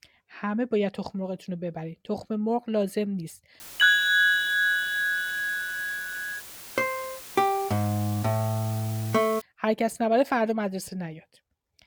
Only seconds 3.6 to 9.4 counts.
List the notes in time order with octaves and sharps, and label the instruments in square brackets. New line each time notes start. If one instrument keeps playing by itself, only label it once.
[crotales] F#6 G#6 F#7
[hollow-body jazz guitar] C5
G4
G#2
A2
A3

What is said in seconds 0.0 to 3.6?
همه باید تخم مرغتون رو ببرید تخم مرغ لازم نیست.